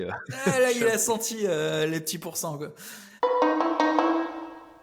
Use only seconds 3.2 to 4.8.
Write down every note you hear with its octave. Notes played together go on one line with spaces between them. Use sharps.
B4
D#4
E4
D#4
E4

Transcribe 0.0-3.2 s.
Euh. ah, là, il a senti euh, les petits pourcents, quoi.